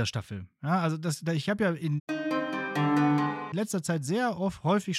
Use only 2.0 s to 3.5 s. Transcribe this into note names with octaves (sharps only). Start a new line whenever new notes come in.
D#4
C4
G3
D3
B3
G#3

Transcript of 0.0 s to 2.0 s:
Staffel. Ja, also das, da- ich habe ja in